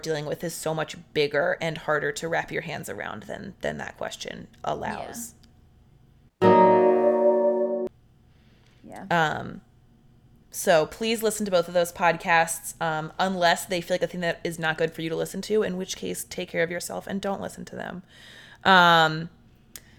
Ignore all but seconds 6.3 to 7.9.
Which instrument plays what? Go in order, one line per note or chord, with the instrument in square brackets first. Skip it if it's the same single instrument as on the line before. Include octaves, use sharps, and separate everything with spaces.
[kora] F#3 A#3 D#4 [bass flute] F#4 [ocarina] D5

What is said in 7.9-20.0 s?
Yeah. Um, so please listen to both of those podcasts, um, unless they feel like a thing that is not good for you to listen to, in which case take care of yourself and don't listen to them. Um,